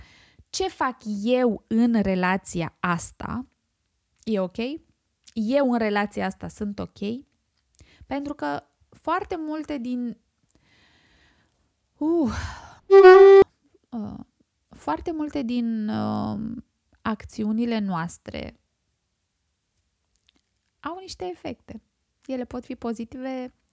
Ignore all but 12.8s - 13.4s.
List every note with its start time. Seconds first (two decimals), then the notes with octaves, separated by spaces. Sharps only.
12.90 G4
13.02 F#4
13.14 G4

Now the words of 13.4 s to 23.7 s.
uh, foarte multe din uh, acțiunile noastre au niște efecte. Ele pot fi pozitive,